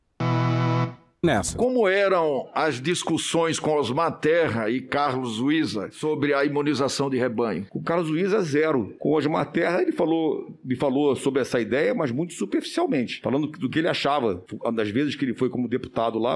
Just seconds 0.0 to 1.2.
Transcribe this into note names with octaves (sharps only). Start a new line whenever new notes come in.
B2 E3